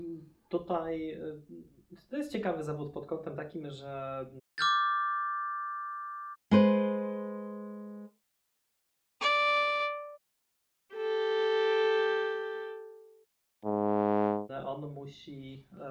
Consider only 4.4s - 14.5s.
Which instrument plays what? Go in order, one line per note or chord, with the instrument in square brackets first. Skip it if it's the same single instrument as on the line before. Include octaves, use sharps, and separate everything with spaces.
[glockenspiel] D6 F6 G6 A6
[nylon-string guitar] G#3 B4 C5
[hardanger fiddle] D5
[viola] G4 A4
[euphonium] G#2